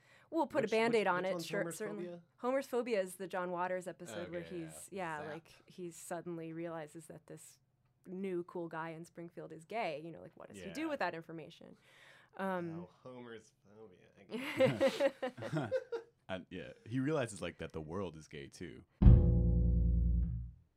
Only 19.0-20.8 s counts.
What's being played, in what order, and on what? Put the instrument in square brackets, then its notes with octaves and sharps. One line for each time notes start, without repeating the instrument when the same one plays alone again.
[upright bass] A#1 E2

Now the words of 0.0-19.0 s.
We'll put Which- a band aid which- on which it, sure, Homer's certainly. Phobia? Homer's phobia is the John Waters episode where Okay, yeah. he's yeah, Zap. like he suddenly realizes that this new cool guy in Springfield is gay. You know, like what does he do with that information? Um, Oh, Homer's phobia. And yeah, he realizes like that the world is gay too.